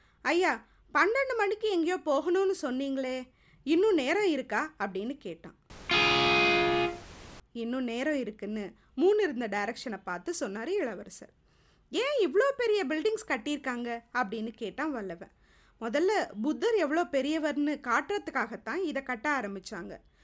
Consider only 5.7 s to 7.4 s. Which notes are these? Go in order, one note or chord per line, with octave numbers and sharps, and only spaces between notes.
F4 G#4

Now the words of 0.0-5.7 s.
ஐயா பன்னெண்டு மணிக்கு எங்கேயோ போகணும்னு சொன்னீங்களே இன்னும் நேரம் இருக்கா? அப்படின்னு கேட்டான்.